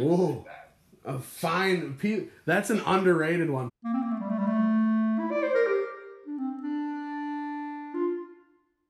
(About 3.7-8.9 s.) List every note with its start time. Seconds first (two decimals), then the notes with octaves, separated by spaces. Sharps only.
3.85 A#3
3.93 C4
4.02 A#3
4.11 A3
4.20 G3
4.29 A3
4.38 G3
4.47 A3
5.19 E4
5.31 D5
5.43 C5
5.55 A#4
5.67 G4
6.26 D4
6.38 C4
6.62 D4
7.94 F4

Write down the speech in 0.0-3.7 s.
Ooh. A fine. Pe- that's an underrated one.